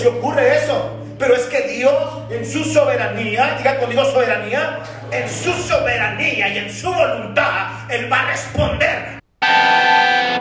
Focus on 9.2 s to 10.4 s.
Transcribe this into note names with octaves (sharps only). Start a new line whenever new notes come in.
F2 B3 G5 A5